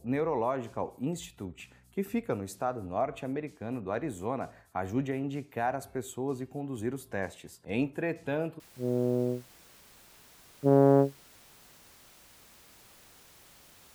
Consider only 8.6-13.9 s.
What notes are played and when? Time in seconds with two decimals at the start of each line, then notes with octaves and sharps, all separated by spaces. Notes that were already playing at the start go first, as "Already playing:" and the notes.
8.79 B2
10.65 C#3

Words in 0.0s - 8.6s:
Neurological Institute que fica no estado norte-americano do Arizona, ajude a indicar as pessoas e conduzir os testes. Entretanto,